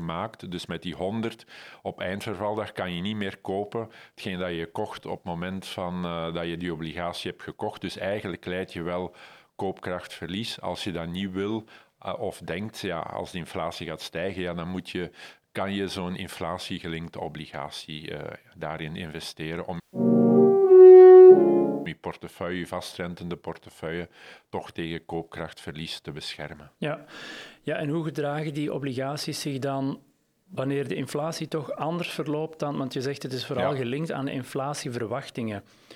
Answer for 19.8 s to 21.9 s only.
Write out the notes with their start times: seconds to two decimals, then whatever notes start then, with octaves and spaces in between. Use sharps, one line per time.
19.95 C3 D#3 F#3 A#3
20.29 G4
20.63 F#4
21.30 D3 F3 G#3 C#4 F4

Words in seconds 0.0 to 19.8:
maakt. Dus met die 100 op eindvervaldag kan je niet meer kopen hetgeen dat je kocht op het moment van, uh, dat je die obligatie hebt gekocht. Dus eigenlijk leid je wel koopkrachtverlies als je dat niet wil of denkt, ja, als de inflatie gaat stijgen, ja, dan moet je, kan je zo'n inflatiegelinkte obligatie uh, daarin investeren om